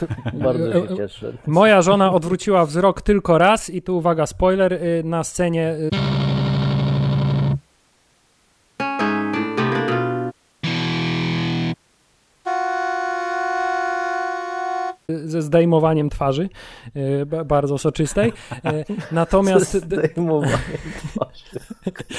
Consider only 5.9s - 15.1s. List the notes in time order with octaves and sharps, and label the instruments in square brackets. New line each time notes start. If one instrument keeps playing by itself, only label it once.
[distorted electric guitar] C#2 G3
[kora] C#4
G#2 D#4 C#5 E5
A2 D4
C3 A3 B3 G4
A#3 D4
B2 F4
[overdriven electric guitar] B2 E3
[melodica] F4 F#4 F#5